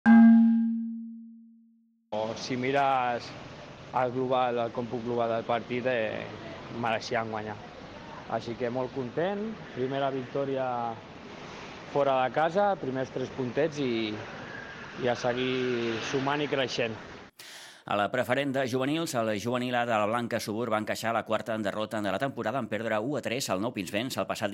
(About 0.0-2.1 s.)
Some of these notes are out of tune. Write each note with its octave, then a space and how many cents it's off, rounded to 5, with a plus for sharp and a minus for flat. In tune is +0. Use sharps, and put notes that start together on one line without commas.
A#3 -35